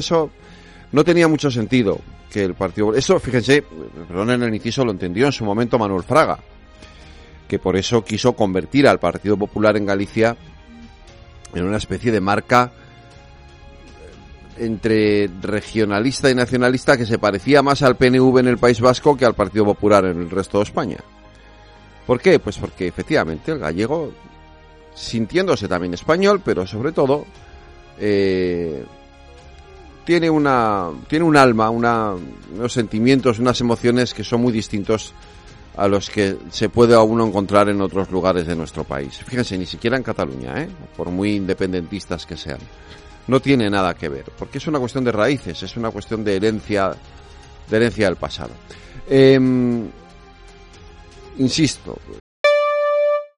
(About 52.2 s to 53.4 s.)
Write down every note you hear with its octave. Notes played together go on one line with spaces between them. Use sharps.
D5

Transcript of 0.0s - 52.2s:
eso no tenía mucho sentido que el Partido Eso, fíjense, perdón en el inciso, lo entendió en su momento Manuel Fraga, que por eso quiso convertir al Partido Popular en Galicia en una especie de marca entre regionalista y nacionalista que se parecía más al PNV en el País Vasco que al Partido Popular en el resto de España. ¿Por qué? Pues porque efectivamente el gallego sintiéndose también español, pero sobre todo eh, tiene una tiene un alma, una, unos sentimientos, unas emociones que son muy distintos a los que se puede a uno encontrar en otros lugares de nuestro país. Fíjense, ni siquiera en Cataluña, ¿eh? por muy independentistas que sean. No tiene nada que ver, porque es una cuestión de raíces, es una cuestión de herencia, de herencia del pasado. Em, insisto,